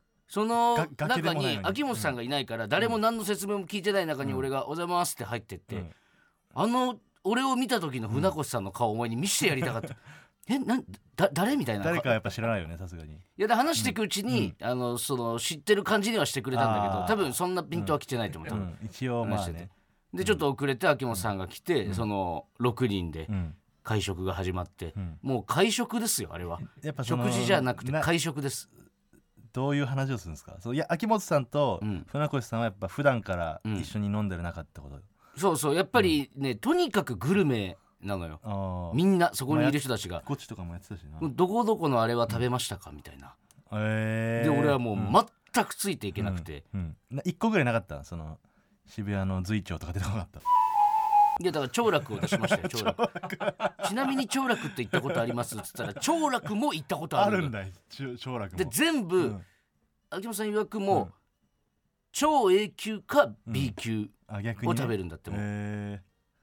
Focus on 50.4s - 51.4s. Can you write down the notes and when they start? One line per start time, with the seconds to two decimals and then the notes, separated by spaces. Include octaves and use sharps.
50.46 B5
50.56 A5
50.73 G#5
50.92 A5
51.11 G#5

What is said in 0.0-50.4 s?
その中にに秋元さんがいないから誰も何の説明も聞いてない中に俺が「おはようございます」って入ってって、あの俺を見た時の船越さんの顔をお前に見せてやりたかった、えなんだ誰みたいな。誰かはやっぱ知らないよねさすがに。いやで話していくうちに、あのその知ってる感じにはしてくれたんだけど多分そんなピントは来てないと思う、うん。一応まあね。でちょっと遅れて秋元さんが来て、その6人で。うん会食が始まって、もう会食ですよあれは。やっぱ食事じゃなくてな会食です。どういう話をするんですか？そういや秋元さんとん。船越さんはやっぱ普段から一緒に飲んでる仲ってこと、そうそうやっぱりね、とにかくグルメなのよ。みんなそこにいる人たちが。ゴチとかもやってたしな、「どこどこのあれは食べましたか?」みたいな。えで俺はもう全くついていけなくて、うん、な一個ぐらいなかった？その渋谷の随町とか出てこなかった。